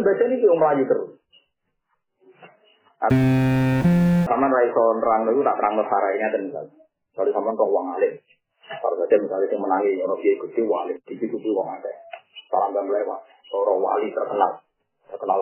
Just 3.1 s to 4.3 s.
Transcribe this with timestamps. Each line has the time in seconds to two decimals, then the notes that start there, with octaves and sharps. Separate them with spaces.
3.11 C3
3.84 F3